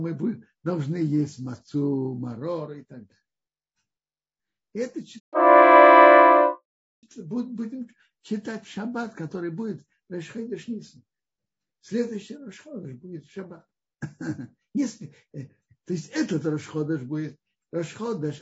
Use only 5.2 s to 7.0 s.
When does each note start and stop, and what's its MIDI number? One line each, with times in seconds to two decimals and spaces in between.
5.36 6.48 62
5.36 6.48 64
5.36 6.48 65
5.36 6.48 72
5.36 6.48 74
5.36 6.48 83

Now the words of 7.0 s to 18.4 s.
будем читать шаббат, который будет Решхайдеш Нисан. Следующий Рошходыш будет в шаббат. Если, э, то есть этот Рошходыш будет, Рошходыш